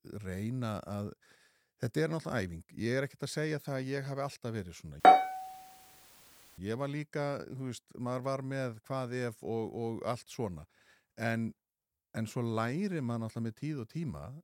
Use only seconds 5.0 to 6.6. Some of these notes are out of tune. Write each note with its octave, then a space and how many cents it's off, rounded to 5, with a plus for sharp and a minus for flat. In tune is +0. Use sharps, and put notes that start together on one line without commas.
F#5 +35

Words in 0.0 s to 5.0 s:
reyna að þetta er náttúrulega æfing. Ég er ekkert að segja það að ég hafi alltaf verið svona.